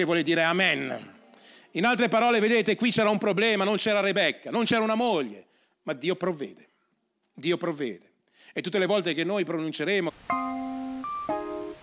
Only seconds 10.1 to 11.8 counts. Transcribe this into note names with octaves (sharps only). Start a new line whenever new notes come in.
C4 F5 C6 D#6
D6
D#4 F4 G#4 D#5 G#5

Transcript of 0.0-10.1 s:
vuole dire amen? In altre parole, vedete, qui c'era un problema, non c'era Rebecca, non c'era una moglie, ma Dio provvede. Dio provvede. E tutte le volte che noi pronunceremo,